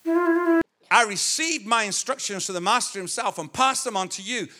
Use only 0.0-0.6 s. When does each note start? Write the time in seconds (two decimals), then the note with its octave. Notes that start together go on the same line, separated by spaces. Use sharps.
0.06 E4
0.16 F4
0.26 E4
0.36 F4
0.46 E4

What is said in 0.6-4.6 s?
I received my instructions from the Master himself and passed them on to you.